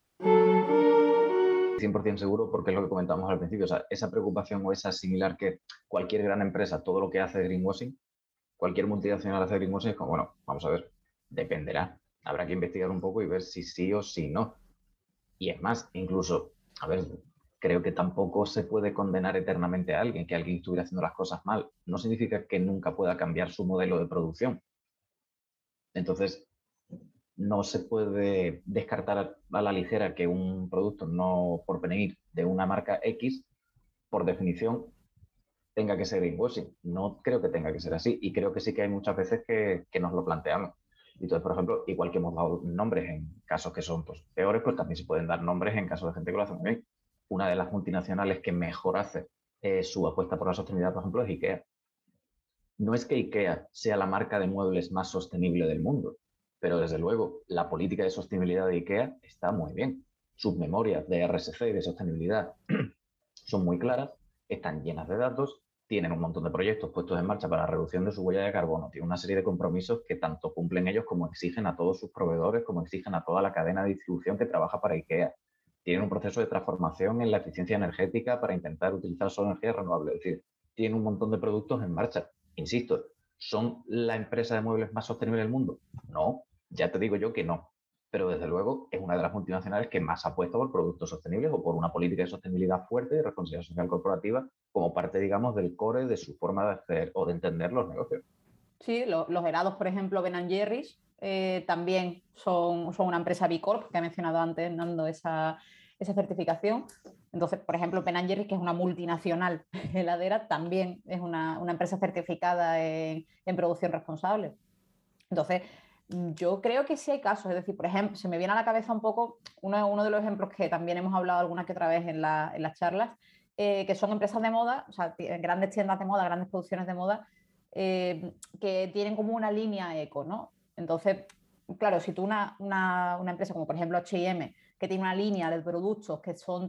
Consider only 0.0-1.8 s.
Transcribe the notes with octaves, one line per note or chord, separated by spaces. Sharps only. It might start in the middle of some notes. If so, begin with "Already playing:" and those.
F#3 A4
D4 A#4
F#4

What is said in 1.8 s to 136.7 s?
100% seguro porque es lo que comentamos al principio. O sea, esa preocupación o esa similar que cualquier gran empresa, todo lo que hace greenwashing, cualquier multinacional hace greenwashing, es como, bueno, vamos a ver, dependerá. Habrá que investigar un poco y ver si sí o si no. Y es más, incluso, a ver, creo que tampoco se puede condenar eternamente a alguien, que alguien estuviera haciendo las cosas mal. No significa que nunca pueda cambiar su modelo de producción. Entonces, no se puede descartar a la ligera que un producto no por venir de una marca X, por definición, tenga que ser greenwashing. No creo que tenga que ser así y creo que sí que hay muchas veces que, nos lo planteamos. Y entonces, por ejemplo, igual que hemos dado nombres en casos que son pues, peores, pues también se pueden dar nombres en casos de gente que lo hace muy bien. Una de las multinacionales que mejor hace eh, su apuesta por la sostenibilidad, por ejemplo, es IKEA. No es que IKEA sea la marca de muebles más sostenible del mundo, pero desde luego la política de sostenibilidad de IKEA está muy bien. Sus memorias de RSC y de sostenibilidad son muy claras, están llenas de datos, tienen un montón de proyectos puestos en marcha para la reducción de su huella de carbono, tienen una serie de compromisos que tanto cumplen ellos como exigen a todos sus proveedores, como exigen a toda la cadena de distribución que trabaja para IKEA. Tienen un proceso de transformación en la eficiencia energética para intentar utilizar solo energía renovable. Es decir, tienen un montón de productos en marcha. Insisto, ¿son la empresa de muebles más sostenible del mundo? No, ya te digo yo que no. Pero desde luego es una de las multinacionales que más apuesta por productos sostenibles o por una política de sostenibilidad fuerte y responsabilidad social corporativa como parte, digamos, del core de su forma de hacer o de entender los negocios. Sí, los helados, por ejemplo, Ben Jerry's, eh, también son, son, una empresa B Corp, que ha mencionado antes, dando esa, esa certificación. Entonces, por ejemplo, Ben Jerry's, que es una multinacional heladera, también es una, una empresa certificada en, en, producción responsable. Entonces, yo creo que sí hay casos, es decir, por ejemplo, se me viene a la cabeza un poco uno, uno de los ejemplos que también hemos hablado alguna que otra vez en, la, en las charlas, eh, que son empresas de moda, grandes tiendas de moda, grandes producciones de moda, eh, que tienen como una línea eco, ¿no? Entonces, claro, si tú una, una, una empresa como por ejemplo HM, que tiene una línea de productos que son